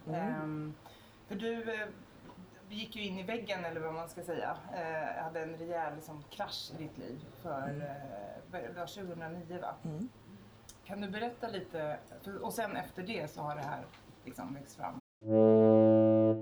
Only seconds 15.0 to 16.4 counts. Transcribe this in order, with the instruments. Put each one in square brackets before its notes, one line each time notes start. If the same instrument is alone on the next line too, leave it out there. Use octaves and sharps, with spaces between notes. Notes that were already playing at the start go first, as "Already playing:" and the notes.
[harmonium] A2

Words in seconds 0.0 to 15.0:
Ehm, för du eh, gick ju in i väggen eller vad man ska säga. Eh, hade en rejäl liksom, krasch i ditt liv för eh, det var 2009 va? Kan du berätta lite, och sen efter det så har det här liksom växt fram